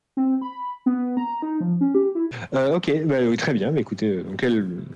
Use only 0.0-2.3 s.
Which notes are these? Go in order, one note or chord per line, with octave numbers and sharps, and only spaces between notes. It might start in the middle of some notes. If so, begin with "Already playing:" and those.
C4
B5
B3
A#5
D#4
F3
C#4
G4
E4